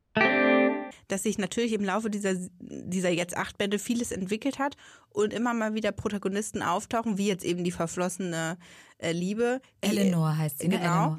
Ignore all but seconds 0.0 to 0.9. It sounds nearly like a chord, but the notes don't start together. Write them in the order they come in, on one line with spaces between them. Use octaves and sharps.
A3 G4 C4 D4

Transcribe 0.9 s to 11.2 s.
dass sich natürlich im Laufe dieser, dieser jetzt acht Bände vieles entwickelt hat und immer mal wieder Protagonisten auftauchen, wie jetzt eben die verflossene äh, Liebe. Eleanor heißt sie, ne? Genau.